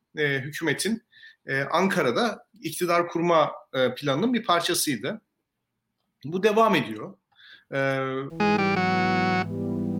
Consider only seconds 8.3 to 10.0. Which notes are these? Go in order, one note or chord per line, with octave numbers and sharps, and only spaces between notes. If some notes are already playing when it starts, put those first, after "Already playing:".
Already playing: E3
G#2 G#3
G3
F#3 B3
E3
G3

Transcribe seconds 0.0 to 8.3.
e, hükümetin e, Ankara'da iktidar kurma e, planının bir parçasıydı. Bu devam ediyor. E,